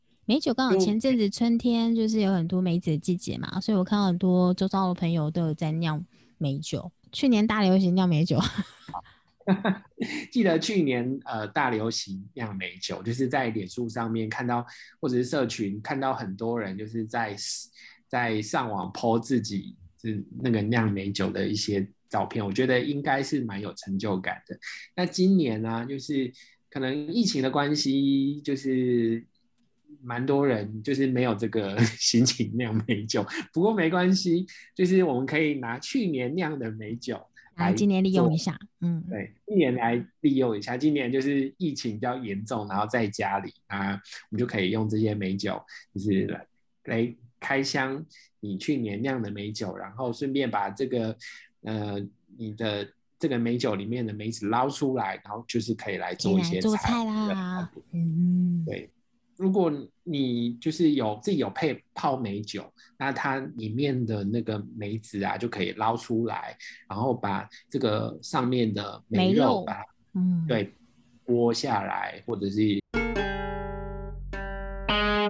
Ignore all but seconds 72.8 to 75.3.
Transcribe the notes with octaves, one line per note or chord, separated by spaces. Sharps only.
F#1 A#3 A4
G3 G#4
G3
G#3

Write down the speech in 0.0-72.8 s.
美酒刚好前阵子春天就是有很多梅子的季节嘛，所以我看到很多周遭的朋友都有在酿美酒。去年大流行酿美酒，记得去年呃大流行酿美酒，就是在脸书上面看到，或者是社群看到很多人就是在 在上网 po 自己是那个酿美酒的一些照片，我觉得应该是蛮有成就感的。那今年呢，就是可能疫情的关系，就是。蛮多人就是没有这个 心情酿美酒，不过没关系，就是我们可以拿去年酿的美酒来今年利用一下。嗯，对，一年来利用一下。今年就是疫情比较严重，然后在家里啊，我们就可以用这些美酒，就是来来开箱你去年酿的美酒，然后顺便把这个呃你的这个美酒里面的梅子捞出来，然后就是可以来做一些做菜啦。嗯，对。如果你就是有自己有配泡梅酒，那它里面的那个梅子啊，就可以捞出来，然后把这个上面的梅肉把它，嗯，对，剥下来，或者是